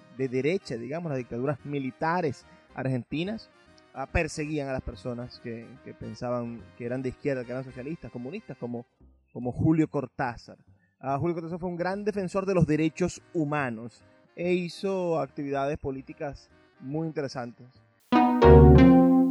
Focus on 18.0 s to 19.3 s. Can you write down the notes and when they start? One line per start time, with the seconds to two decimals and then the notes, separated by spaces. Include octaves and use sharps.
18.12 B3 D#4
18.42 D2 C3 A#3 C#4 F#4 A#4
18.75 F3 C4